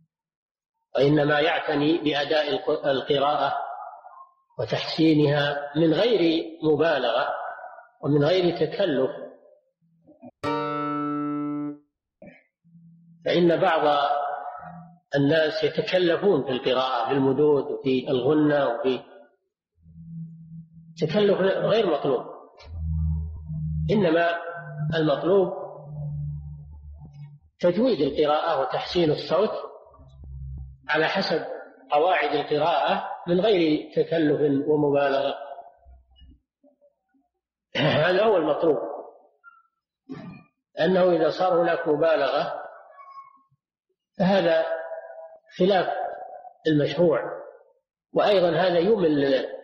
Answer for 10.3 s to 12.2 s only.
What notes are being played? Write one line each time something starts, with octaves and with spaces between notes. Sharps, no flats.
D3 A#4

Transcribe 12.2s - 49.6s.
فإن بعض الناس يتكلفون في القراءة بالمدود وفي الغنة وفي تكلف غير مطلوب. إنما المطلوب تجويد القراءة وتحسين الصوت على حسب قواعد القراءة من غير تكلف ومبالغة. هذا هو المطلوب. أنه إذا صار هناك مبالغة فهذا خلاف المشروع وأيضا هذا يمل